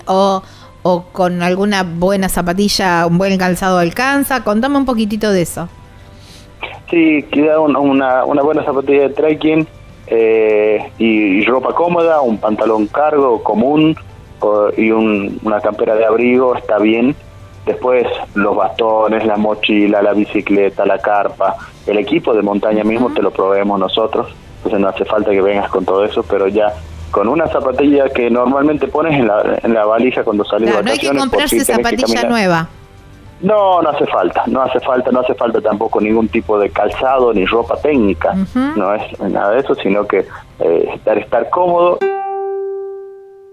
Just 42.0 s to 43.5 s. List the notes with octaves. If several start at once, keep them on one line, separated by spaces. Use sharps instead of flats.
G4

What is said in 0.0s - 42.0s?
o, o con alguna buena zapatilla, un buen calzado alcanza? Contame un poquitito de eso. Sí, queda una, una buena zapatilla de trekking eh, y, ropa cómoda, un pantalón cargo común y una campera de abrigo está bien. Después los bastones, la mochila, la bicicleta, la carpa, el equipo de montaña mismo te lo proveemos nosotros. Entonces no hace falta que vengas con todo eso, pero ya con una zapatilla que normalmente pones en la, en la valija cuando sales de vacaciones. No hay que comprarse zapatilla nueva. No, no hace falta, no hace falta, no hace falta tampoco ningún tipo de calzado ni ropa técnica, no es nada de eso, sino que eh, estar, estar cómodo,